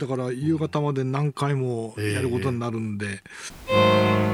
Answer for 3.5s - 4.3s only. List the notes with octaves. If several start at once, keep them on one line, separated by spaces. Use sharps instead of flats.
G#2 D#3 F#3 A3 C5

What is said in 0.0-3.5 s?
だから夕方まで何回もやることになるんで、